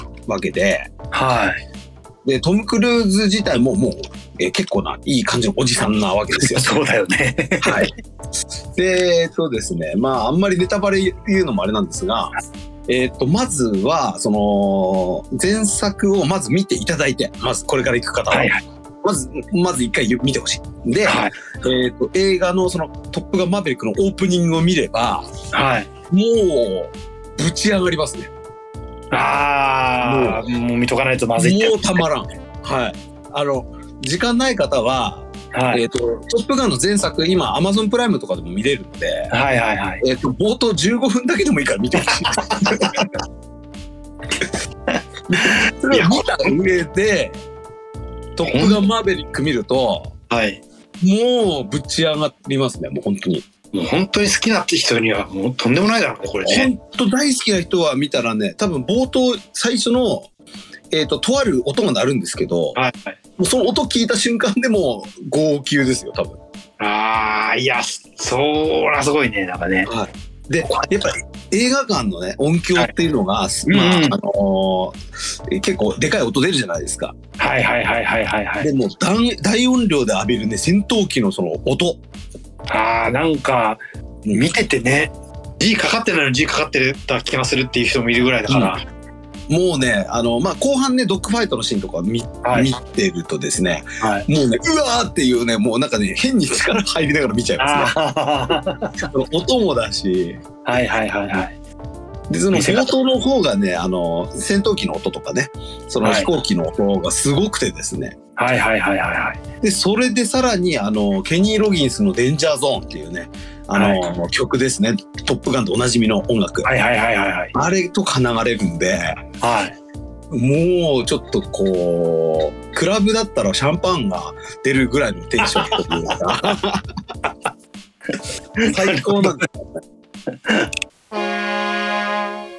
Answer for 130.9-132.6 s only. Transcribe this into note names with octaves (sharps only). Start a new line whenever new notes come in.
G#3 F4 C#5